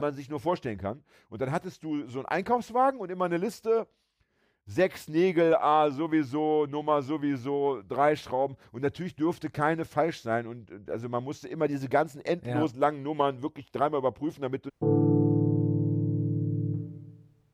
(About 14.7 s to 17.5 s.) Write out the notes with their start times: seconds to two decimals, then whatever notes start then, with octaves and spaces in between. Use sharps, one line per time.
14.81 A2 D3 E3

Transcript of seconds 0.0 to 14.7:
man sich nur vorstellen kann. Und dann hattest du so einen Einkaufswagen und immer eine Liste. Sechs Nägel, ah, sowieso, Nummer sowieso, drei Schrauben. Und natürlich dürfte keine falsch sein. Und also man musste immer diese ganzen endlos langen Nummern wirklich dreimal überprüfen, damit du